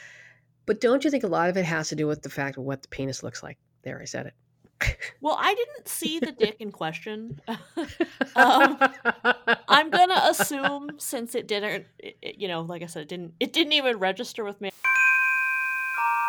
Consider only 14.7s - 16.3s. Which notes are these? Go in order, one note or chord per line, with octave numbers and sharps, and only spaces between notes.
C6 G6 D7
D#7
D7
A#5 D6 F6 D7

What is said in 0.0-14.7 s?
But don't you think a lot of it has to do with the fact of what the penis looks like? There, I said it. Well, I didn't see the dick in question. Um, I'm gonna assume since it didn't, it, it- you know, like I said, it didn't. It didn't even register with me.